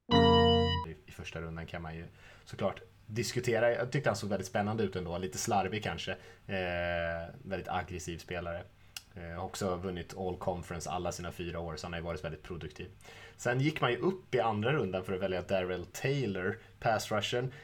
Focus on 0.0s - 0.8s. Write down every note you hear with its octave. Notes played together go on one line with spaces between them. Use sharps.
F2 C#3 A#3 B5 A#6